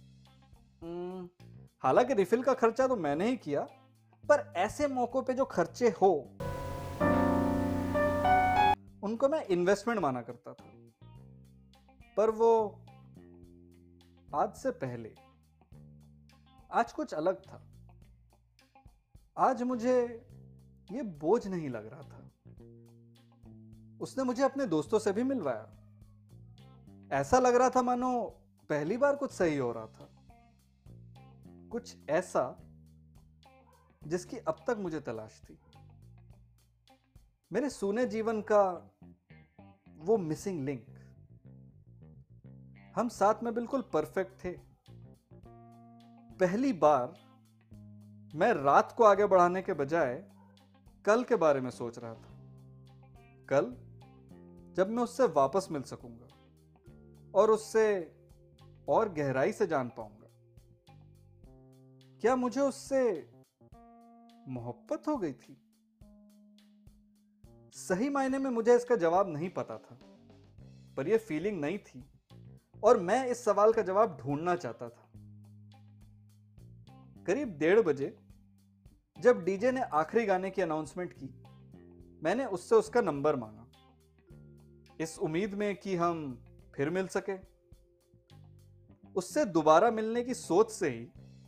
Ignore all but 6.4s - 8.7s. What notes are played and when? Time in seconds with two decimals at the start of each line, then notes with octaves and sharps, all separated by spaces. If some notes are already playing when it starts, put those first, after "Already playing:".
Already playing: F#1 F2 F3 B4 C#5
7.00 F#2 F3 B3 D4 D5
7.94 D5
8.24 F#5
8.56 G#5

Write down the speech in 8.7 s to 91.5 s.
उनको मैं इन्वेस्टमेंट माना करता था। पर वो आज से पहले, आज कुछ अलग था। आज मुझे ये बोझ नहीं लग रहा था। उसने मुझे अपने दोस्तों से भी मिलवाया। ऐसा लग रहा था मानो पहली बार कुछ सही हो रहा था। कुछ ऐसा जिसकी अब तक मुझे तलाश थी। मेरे सूने जीवन का वो मिसिंग लिंक हम साथ में बिल्कुल परफेक्ट थे। पहली बार मैं रात को आगे बढ़ाने के बजाय कल के बारे में सोच रहा था। कल जब मैं उससे वापस मिल सकूँगा और उससे और गहराई से जान पाऊँगा। क्या मुझे उससे मोहब्बत हो गई थी? सही मायने में मुझे इसका जवाब नहीं पता था, पर यह फीलिंग नहीं थी। और मैं इस सवाल का जवाब ढूंढना चाहता था। करीब डेढ़ बजे, जब डीजे ने आखिरी गाने की अनाउंसमेंट की, मैंने उससे उसका नंबर मांगा। इस उम्मीद में कि हम फिर मिल सके। उससे दोबारा मिलने की सोच से ही